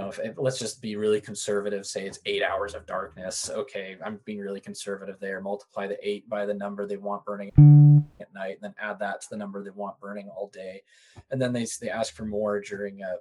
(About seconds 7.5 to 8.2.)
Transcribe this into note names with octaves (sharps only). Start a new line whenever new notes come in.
D3